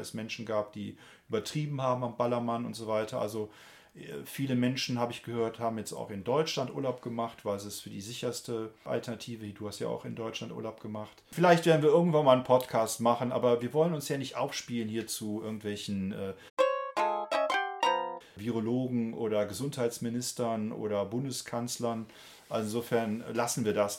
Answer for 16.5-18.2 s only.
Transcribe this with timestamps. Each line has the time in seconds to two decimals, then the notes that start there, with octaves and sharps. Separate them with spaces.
16.59 C5 C#5
16.97 G#3 F4 G#4 A4
17.32 C#4 E4 D#5 E5
17.50 G4 F#5 C6
17.83 F3 B3 A#5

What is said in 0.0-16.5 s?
es Menschen gab, die übertrieben haben am Ballermann und so weiter. Also äh, viele Menschen, habe ich gehört, haben jetzt auch in Deutschland Urlaub gemacht, weil es ist für die sicherste Alternative. Du hast ja auch in Deutschland Urlaub gemacht. Vielleicht werden wir irgendwann mal einen Podcast machen, aber wir wollen uns ja nicht aufspielen hier zu irgendwelchen äh,